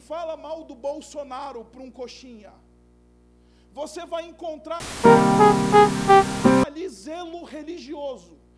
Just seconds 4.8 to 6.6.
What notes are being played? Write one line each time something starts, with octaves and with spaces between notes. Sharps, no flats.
C3 D#3 G3 A#3 A#4
G#4
G#4
G4
C3 G3 C4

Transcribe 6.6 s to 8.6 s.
ali zelo religioso.